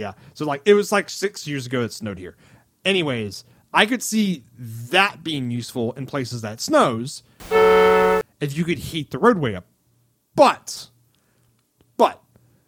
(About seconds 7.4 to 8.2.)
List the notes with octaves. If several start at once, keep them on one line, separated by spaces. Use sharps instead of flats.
F#3 A4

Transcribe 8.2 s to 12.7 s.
if you could heat the roadway up. But, but